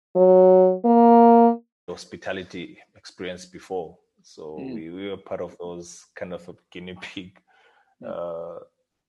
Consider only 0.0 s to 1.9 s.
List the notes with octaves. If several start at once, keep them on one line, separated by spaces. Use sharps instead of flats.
F#3
A#3